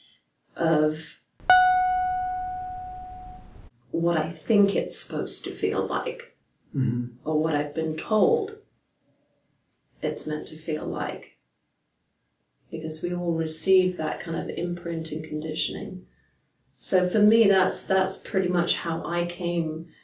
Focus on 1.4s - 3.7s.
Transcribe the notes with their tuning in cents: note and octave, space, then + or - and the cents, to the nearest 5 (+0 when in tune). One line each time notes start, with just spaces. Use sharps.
F#5 -10